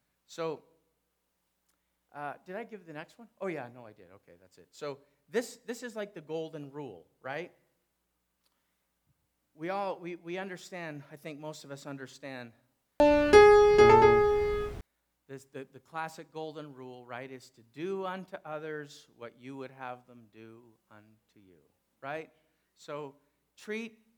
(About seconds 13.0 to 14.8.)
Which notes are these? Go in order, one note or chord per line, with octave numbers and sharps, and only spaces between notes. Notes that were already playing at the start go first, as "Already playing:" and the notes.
Already playing: D4
G#4
A#2 G#4
A4
G#4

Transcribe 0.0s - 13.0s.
So, uh, did I give the next one? Oh, yeah, no, I did. Okay, that's it. So, this, this is like the golden rule, right? We all, we, we understand, I think most of us understand